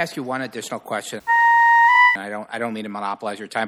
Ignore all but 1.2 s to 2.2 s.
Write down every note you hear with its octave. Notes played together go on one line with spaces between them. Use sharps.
A#5
B5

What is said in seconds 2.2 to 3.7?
I don't, I don't mean to monopolize your time,